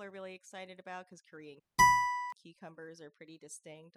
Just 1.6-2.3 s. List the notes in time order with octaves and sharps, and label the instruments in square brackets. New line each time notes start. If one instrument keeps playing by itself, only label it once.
[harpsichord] B5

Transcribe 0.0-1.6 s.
are really excited about because Korean